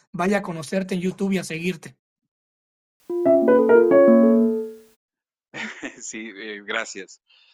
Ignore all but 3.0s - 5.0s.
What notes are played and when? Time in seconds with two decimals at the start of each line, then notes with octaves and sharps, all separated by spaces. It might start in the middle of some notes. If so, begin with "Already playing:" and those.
3.10 F4
3.26 C#4 E5
3.42 A#3
3.48 B4
3.59 A4
3.69 A#4
3.75 F4
3.91 C#4 C#5
4.08 A#3
4.23 A4